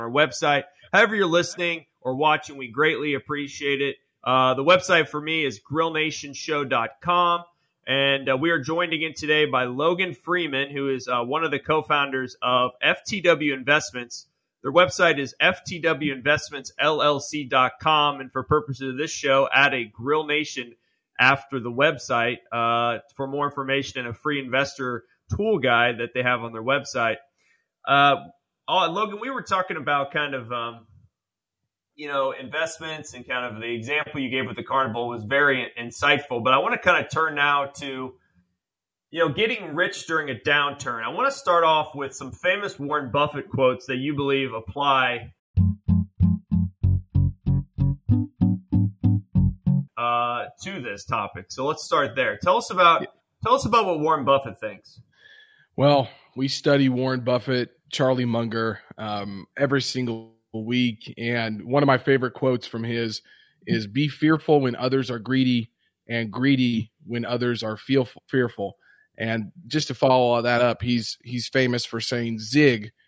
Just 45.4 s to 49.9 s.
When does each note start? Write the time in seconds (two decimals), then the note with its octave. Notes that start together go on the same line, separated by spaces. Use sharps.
45.57 F#2 F3 G#3
45.88 F#2 F3 G#3
46.20 F#2 F3 G#3
46.52 F#2 F3 G#3
46.83 F#1 F#2 C#3
47.15 F#1 F#2 C#3
47.46 F#1 F#2 C#3
47.78 F#1 F#2 C#3
48.09 G#2 F#3 B3 D4
48.41 G#2 F#3 B3 D4
48.72 G#2 F#3 B3 D4
49.04 G#2 F#3 B3 D4
49.35 G#1 F#2 C#3 F#3
49.67 C#3 F#3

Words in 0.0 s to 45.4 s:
our website. However you're listening or watching, we greatly appreciate it. Uh, the website for me is grillnationshow.com. And uh, we are joined again today by Logan Freeman, who is uh, one of the co-founders of FTW Investments. Their website is ftwinvestmentsllc.com. And for purposes of this show, add a Grill Nation after the website uh, for more information and a free investor tool guide that they have on their website. Uh, oh, Logan, we were talking about kind of um, you know investments and kind of the example you gave with the carnival was very insightful. But I want to kind of turn now to you know getting rich during a downturn. I want to start off with some famous Warren Buffett quotes that you believe apply